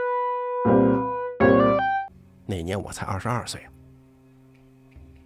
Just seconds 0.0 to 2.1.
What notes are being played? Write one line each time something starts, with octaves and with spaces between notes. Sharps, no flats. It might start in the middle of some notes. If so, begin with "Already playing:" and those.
Already playing: B4
C2 A#2 G3 C4
C2 A#2 G3 C4 C#5
D5
G5